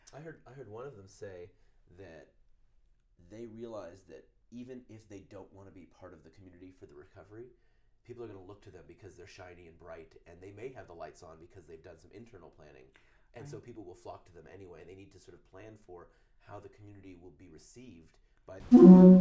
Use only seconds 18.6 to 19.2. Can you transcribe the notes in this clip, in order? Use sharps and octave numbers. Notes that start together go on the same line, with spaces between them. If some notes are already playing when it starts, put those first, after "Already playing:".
B3
F4
F#3